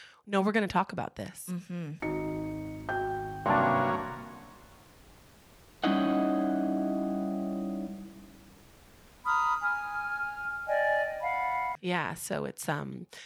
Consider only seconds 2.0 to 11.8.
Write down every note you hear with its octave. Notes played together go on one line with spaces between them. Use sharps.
G#1 D#4 F#4 C#7
F#4 G5 G6
G2 C3 F#3 A#3 C#4 D4 A5 C6
G3 C#4 D#4 E4 D#5 F#5
A#5 B5 D#6 F6
G#5 F6
D5 D#5 G5 G#5
F5 F#5 B5